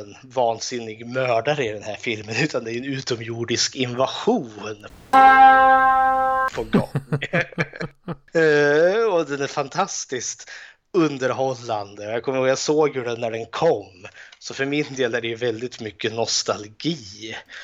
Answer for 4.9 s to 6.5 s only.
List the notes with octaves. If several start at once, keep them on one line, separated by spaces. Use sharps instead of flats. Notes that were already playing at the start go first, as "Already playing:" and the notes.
C4